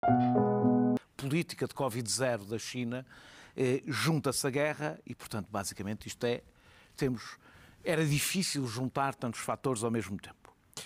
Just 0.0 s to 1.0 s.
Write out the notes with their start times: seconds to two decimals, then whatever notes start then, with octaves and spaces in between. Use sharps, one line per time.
0.03 F5
0.08 B2 F#5
0.35 G#3 B3
0.62 B2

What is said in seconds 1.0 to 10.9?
política de Covid-0 da China, junta-se a guerra e, portanto, basicamente isto é, temos, era difícil juntar tantos fatores ao mesmo tempo.